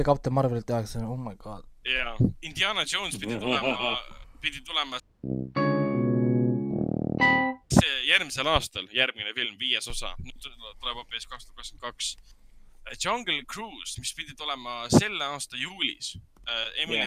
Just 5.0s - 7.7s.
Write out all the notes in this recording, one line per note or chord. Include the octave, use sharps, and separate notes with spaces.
C2
C#2 D3 C#5
B2
D#1
C4 B5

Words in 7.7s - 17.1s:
see järgmisel aastal, järgmine film, viies osa, nüüd tuleb hoopis kaks tuhat kakskümmend kaks. Jungle Cruise, mis pidi tulema selle aasta juulis. Emily Jah.